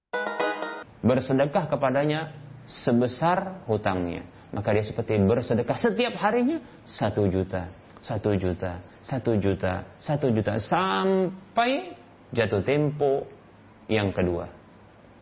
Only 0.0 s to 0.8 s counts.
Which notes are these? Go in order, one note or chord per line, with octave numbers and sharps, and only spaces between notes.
G#3 B4
A#4
D#4 G#4 B4
A#4